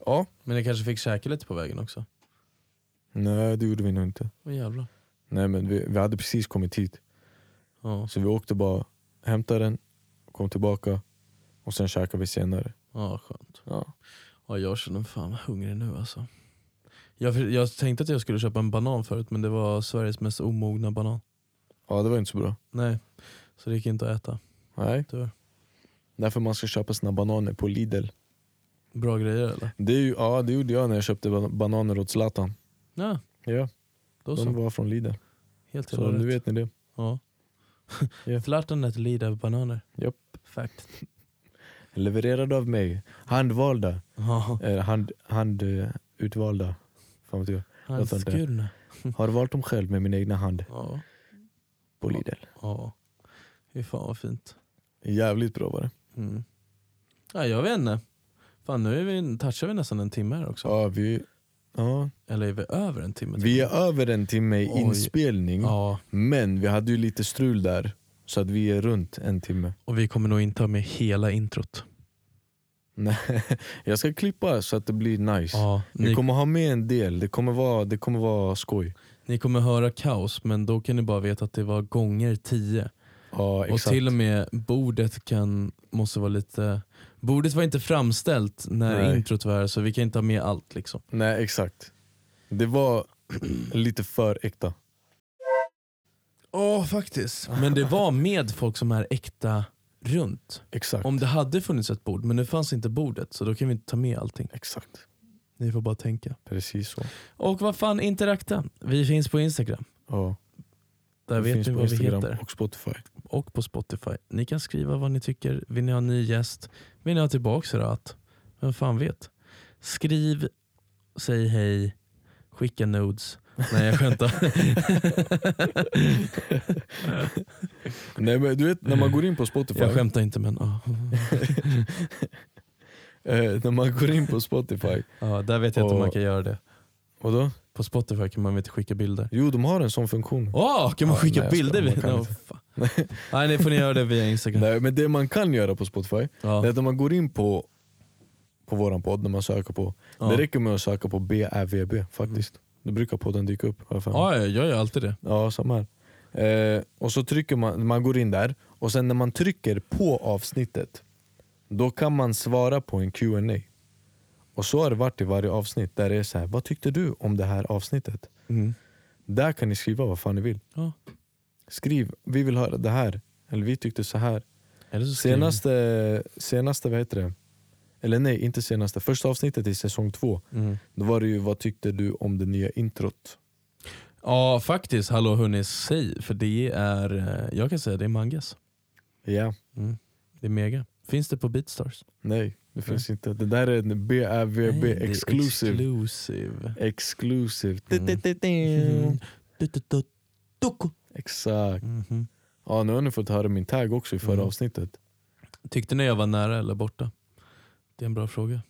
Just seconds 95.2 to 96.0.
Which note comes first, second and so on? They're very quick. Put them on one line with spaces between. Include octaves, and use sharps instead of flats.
C5 E5 A#5